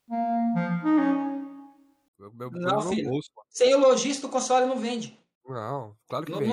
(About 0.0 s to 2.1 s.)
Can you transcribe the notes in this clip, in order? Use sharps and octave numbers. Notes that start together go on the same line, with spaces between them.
A#3
F3
D#4
C#4